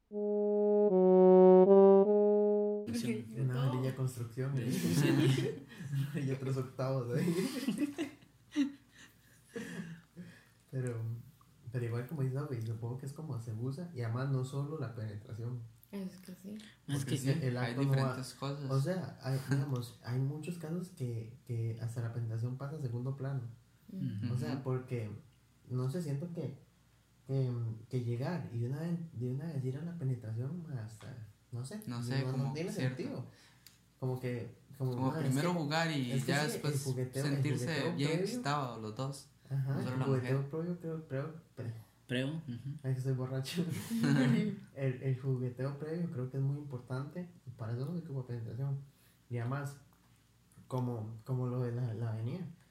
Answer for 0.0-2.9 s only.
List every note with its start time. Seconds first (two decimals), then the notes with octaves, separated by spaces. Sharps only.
0.14 G#3
0.91 F#3
1.67 G3
2.06 G#3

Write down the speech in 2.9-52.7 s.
varilla de construcción. Una construcción. ¿eh? otros octavos ahí. pero, pero igual como dice David, supongo que es como se usa. Y además no solo la penetración. Es que sí. Es que sí, el Hay acto no va- diferentes cosas. O sea, hay, digamos, hay muchos casos que, que hasta la penetración pasa a segundo plano. O sea, porque, no sé, siento que, que, que llegar y de una, vez, de una vez ir a la penetración hasta, no sé, No sé, no, como tiene cierto. sentido. Como que, como, como "Ma, es primero que- jugar y es que ya sí, el después jugueteo- sentirse bien previo. excitados los dos. Ajá, el jugueteo previo, creo, creo, pre- Preo. ujú. ay, que soy borracho. el, el jugueteo previo creo que es muy importante y para eso no se ocupa penetración. Y además, como, como lo de la, la avenida,